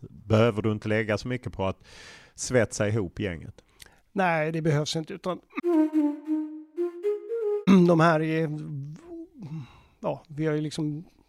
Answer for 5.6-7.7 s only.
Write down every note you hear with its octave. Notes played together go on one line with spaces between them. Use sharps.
F4
D#4
D#4
D4
D#4
F4
G#4
A#4
G#4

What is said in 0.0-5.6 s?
Behöver du inte lägga så mycket på att svetsa ihop gänget? Nej, det behövs inte. Utan